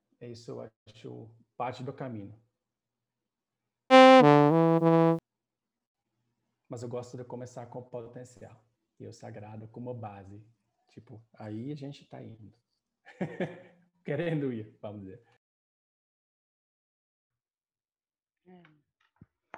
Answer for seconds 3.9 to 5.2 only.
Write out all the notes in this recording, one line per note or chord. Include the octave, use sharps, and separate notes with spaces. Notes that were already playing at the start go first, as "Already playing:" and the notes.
Already playing: C4
D3
E3
E3